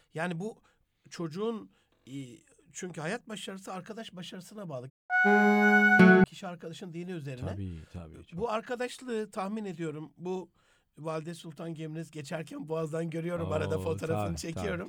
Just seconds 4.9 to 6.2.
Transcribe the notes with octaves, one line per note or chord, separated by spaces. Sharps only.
F#5
G#3
F#3 A3